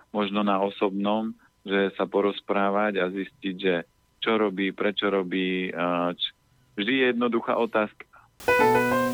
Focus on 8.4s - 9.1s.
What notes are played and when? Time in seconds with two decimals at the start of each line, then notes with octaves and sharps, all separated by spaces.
8.48 B4
8.59 B2 B3 A4
8.75 B4
8.91 C5